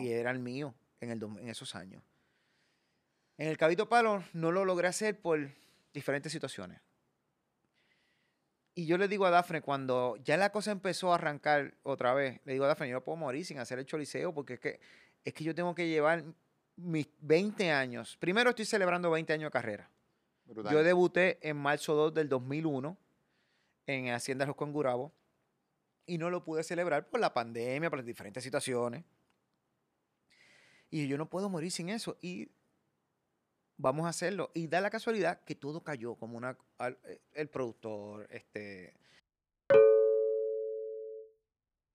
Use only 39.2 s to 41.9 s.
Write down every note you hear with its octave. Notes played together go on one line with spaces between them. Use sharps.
A4 C#5